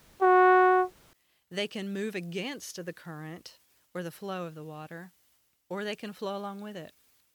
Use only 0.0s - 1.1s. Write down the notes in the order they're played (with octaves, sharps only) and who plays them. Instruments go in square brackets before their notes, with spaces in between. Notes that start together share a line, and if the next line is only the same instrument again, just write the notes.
[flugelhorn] F#4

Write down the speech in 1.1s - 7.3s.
They can move against the current or the flow of the water, or they can flow along with it.